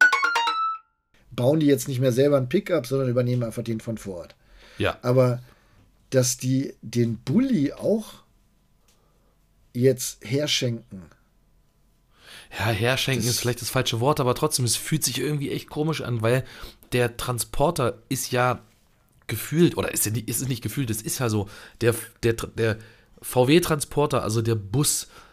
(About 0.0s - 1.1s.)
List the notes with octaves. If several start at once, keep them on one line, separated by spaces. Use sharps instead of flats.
F#6
C#6
F6
A#5
E6